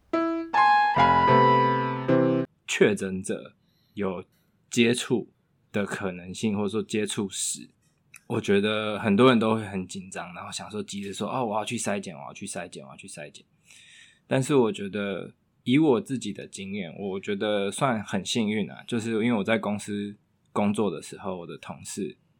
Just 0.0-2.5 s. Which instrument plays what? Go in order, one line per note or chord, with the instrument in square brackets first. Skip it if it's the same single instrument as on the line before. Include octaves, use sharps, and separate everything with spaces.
[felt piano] E4
[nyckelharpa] G#5 [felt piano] A5 C6
[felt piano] F1 F5 G#5 [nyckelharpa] B5
[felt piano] C3 A3 B3
C3 E3 C4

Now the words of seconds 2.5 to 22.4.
确诊者有接触的可能性，或者说接触史，我觉得很多人都会很紧张，然后想说急着说，哦，我要去筛检，我要去筛检，我要去筛检。但是我觉得，以我自己的经验，我觉得算很幸运啊，就是因为我在公司工作的时候，我的同事。